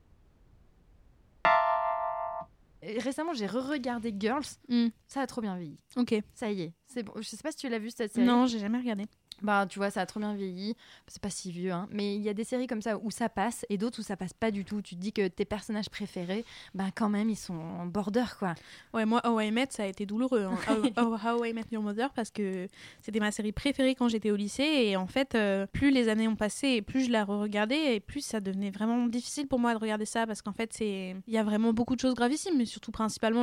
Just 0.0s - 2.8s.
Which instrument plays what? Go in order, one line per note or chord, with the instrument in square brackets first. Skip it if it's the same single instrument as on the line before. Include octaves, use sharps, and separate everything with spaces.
[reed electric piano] E5 F5 A5 A#5 C6 D6